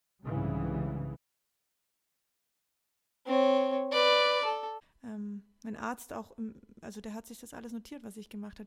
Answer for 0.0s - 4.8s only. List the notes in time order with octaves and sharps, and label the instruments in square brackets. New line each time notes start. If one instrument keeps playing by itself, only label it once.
[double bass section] C2 G#2 C#3 E3 G3
[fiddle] C4 C#5
B4 D5
A4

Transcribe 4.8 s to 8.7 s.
ähm, mein Arzt auch, also der hat sich das alles notiert, was ich gemacht habe.